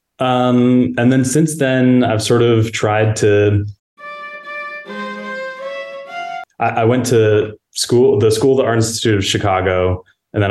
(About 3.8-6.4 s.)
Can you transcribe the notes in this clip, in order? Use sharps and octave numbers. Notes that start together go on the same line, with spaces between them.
D5
D5
G#3 C5
C5
C#5 E5
F5 F#5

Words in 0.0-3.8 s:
Um, and then since then, I've sort of tried to.